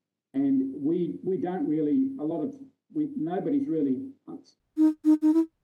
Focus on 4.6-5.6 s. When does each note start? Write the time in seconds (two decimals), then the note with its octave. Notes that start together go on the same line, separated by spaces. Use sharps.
4.77 D#4
5.05 D#4
5.22 D#4
5.34 E4